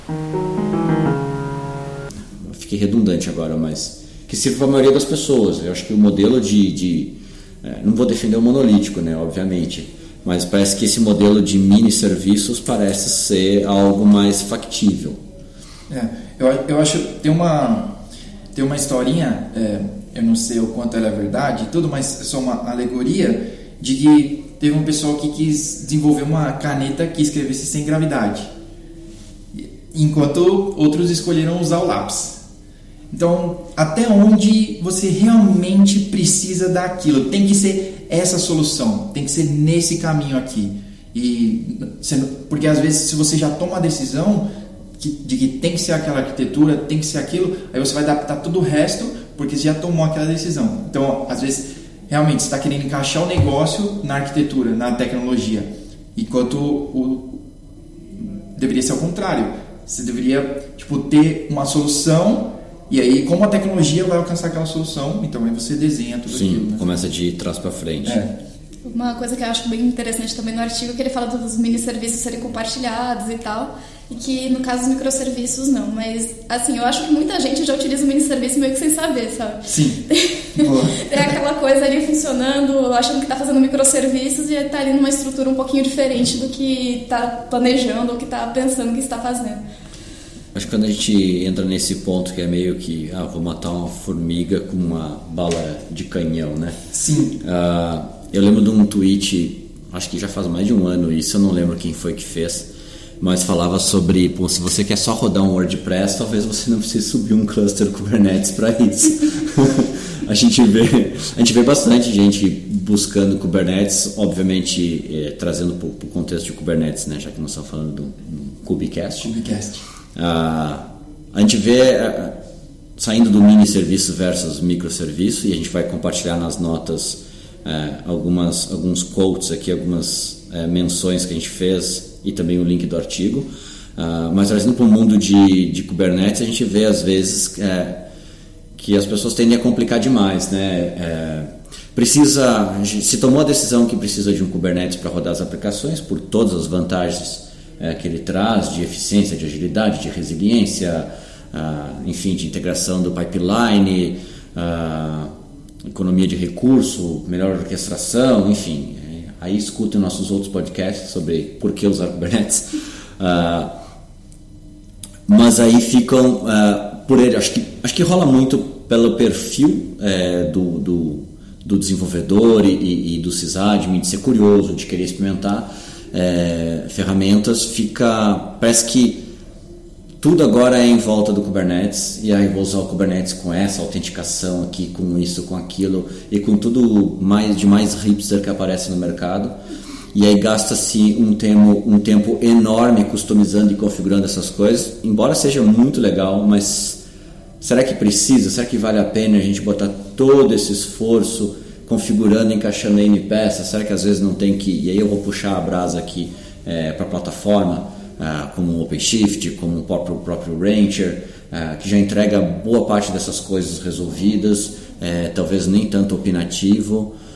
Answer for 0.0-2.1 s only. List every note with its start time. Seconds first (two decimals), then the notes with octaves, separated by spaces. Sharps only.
0.09 D#3
0.33 F#3
0.57 G#3
0.73 E3
0.89 D#3
1.05 C#3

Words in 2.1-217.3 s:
fiquei redundante agora, mas que sirva a maioria das pessoas. Eu acho que o modelo de. de é, não vou defender o monolítico, né, obviamente, mas parece que esse modelo de mini serviços parece ser algo mais factível. É, eu, eu acho tem uma tem uma historinha, é, eu não sei o quanto ela é verdade, tudo, mas é só uma alegoria de que teve um pessoal que quis desenvolver uma caneta que escrevesse sem gravidade, enquanto outros escolheram usar o lápis. Então, até onde você realmente precisa daquilo? Tem que ser essa solução, tem que ser nesse caminho aqui. E porque às vezes se você já toma a decisão de que tem que ser aquela arquitetura, tem que ser aquilo, aí você vai adaptar todo o resto porque você já tomou aquela decisão. Então, às vezes realmente está querendo encaixar o negócio na arquitetura, na tecnologia, enquanto o, deveria ser o contrário. Você deveria tipo ter uma solução e aí, como a tecnologia vai alcançar aquela solução, então aí você desenha tudo Sim, aquilo. Né? começa de trás para frente. É. Uma coisa que eu acho bem interessante também no artigo é que ele fala dos mini serviços serem compartilhados e tal, e que no caso dos microserviços não, mas assim, eu acho que muita gente já utiliza o mini serviço meio que sem saber, sabe? Sim. é aquela coisa ali funcionando, achando que está fazendo microserviços e está ali numa estrutura um pouquinho diferente do que está planejando ou que está pensando que está fazendo. Acho que quando a gente entra nesse ponto que é meio que, ah, vou matar uma formiga com uma bala de canhão, né? Sim. Uh, eu lembro de um tweet, acho que já faz mais de um ano isso, eu não lembro quem foi que fez, mas falava sobre, pô, se você quer só rodar um WordPress, talvez você não precise subir um cluster Kubernetes para isso. a gente vê, a gente vê bastante gente buscando Kubernetes, obviamente eh, trazendo para o contexto de Kubernetes, né, já que nós estamos falando do, do Kubecast. Kubecast. Ah, a gente vê ah, saindo do mini serviço versus microserviço e a gente vai compartilhar nas notas ah, algumas alguns quotes aqui, algumas eh, menções que a gente fez e também o link do artigo. mas trazendo para o mundo de, de Kubernetes, a gente vê às vezes eh, que as pessoas tendem a complicar demais, né? Eh, precisa, se tomou a decisão que precisa de um Kubernetes para rodar as aplicações por todas as vantagens que ele traz de eficiência, de agilidade, de resiliência, ah, enfim, de integração do pipeline, ah, economia de recurso, melhor orquestração, enfim. É, aí escutem nossos outros podcasts sobre por que usar Kubernetes. Ah, mas aí ficam uh, por ele acho que acho que rola muito pelo perfil é, do, do, do, desenvolvedor e, e, do sysadmin de ser curioso de querer experimentar é, ferramentas fica parece que tudo agora é em volta do Kubernetes e aí vou usar o Kubernetes com essa autenticação aqui com isso com aquilo e com tudo mais de mais hipster que aparece no mercado e aí gasta-se um tempo, um tempo enorme customizando e configurando essas coisas, embora seja muito legal, mas será que precisa? Será que vale a pena a gente botar todo esse esforço configurando, encaixando em peças? Será que às vezes não tem que. E aí eu vou puxar a brasa aqui é, para a plataforma, ah, como o OpenShift, como o próprio, próprio Rancher, ah, que já entrega boa parte dessas coisas resolvidas, é, talvez nem tanto opinativo,